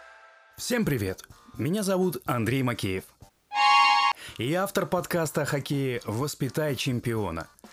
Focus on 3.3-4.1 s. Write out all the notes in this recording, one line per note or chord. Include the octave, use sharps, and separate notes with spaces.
G#5 A#5 C6 C#6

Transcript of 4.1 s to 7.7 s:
И я автор подкаста о хоккее «Воспитай чемпиона».